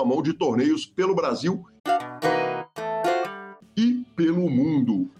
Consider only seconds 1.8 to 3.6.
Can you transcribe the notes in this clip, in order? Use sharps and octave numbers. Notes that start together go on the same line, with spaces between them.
D4 F#4 F5
B2
C3 E3 A#3 D#4 F#4 B4
E2 A3
F4 F#4 C5
G3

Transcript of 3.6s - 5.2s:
e pelo mundo.